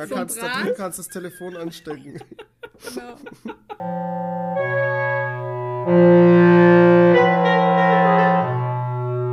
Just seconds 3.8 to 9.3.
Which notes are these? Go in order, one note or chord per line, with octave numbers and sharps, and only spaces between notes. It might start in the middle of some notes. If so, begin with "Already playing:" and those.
Already playing: A2 F3
B2 C#5
A#2 F3
A2 F3 B4
A#4
A#4
A4
G#4
A4
B2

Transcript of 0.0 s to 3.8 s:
Da So kannst, da drin kannst du das Telefon anstecken. Genau.